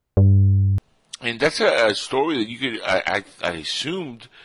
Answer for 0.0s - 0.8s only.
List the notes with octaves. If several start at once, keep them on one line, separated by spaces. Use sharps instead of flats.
G2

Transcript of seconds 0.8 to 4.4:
And that's a, a story that you could, I, I, I assumed